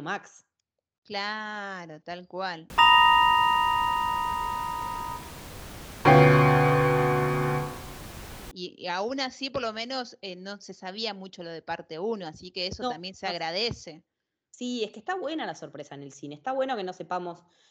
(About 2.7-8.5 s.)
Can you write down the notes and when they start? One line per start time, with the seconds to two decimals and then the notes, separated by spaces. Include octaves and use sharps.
2.78 A#5 B5 D#6 A#6 F7
6.05 D2 B2 C#4 F4 G5 C7